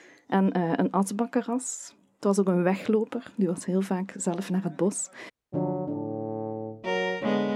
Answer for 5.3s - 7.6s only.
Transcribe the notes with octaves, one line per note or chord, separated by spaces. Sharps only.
D3 F3 F#3 D4
A2 D4
F#3 A#4
D3 G#3 B3 C#5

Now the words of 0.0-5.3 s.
en uh, een asbakkeras. Het was ook een wegloper, die was heel vaak zelf naar het bos.